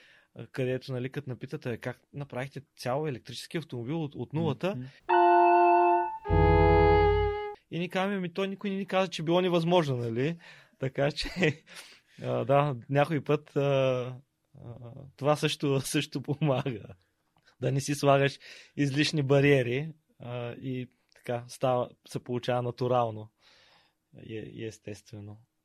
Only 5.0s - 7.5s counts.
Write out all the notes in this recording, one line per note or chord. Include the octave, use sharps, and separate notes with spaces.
F4 A5 A#5 F#6
G#1 F2 D#3 E3 G#4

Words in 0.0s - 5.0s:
където, нали, като напитате е, как направихте цял електрически автомобил от, от нулата Мгм.